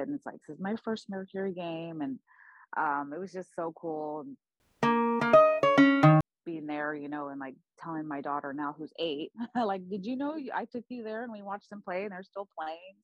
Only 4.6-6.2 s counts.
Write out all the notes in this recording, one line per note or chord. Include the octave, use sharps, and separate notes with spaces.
A#3
A#3
D#5
C#5
C#4
D#3